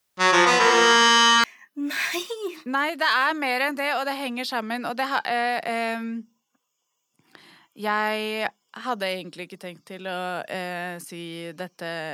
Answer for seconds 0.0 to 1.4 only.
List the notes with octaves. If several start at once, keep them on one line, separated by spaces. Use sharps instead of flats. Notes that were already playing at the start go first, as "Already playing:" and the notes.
F#3
F3
B3
A#3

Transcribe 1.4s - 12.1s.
Nei. Nei, det er mer enn det, og det henger sammen. Og det har eh, eh, Jeg hadde egentlig ikke tenkt til å eh, si dette,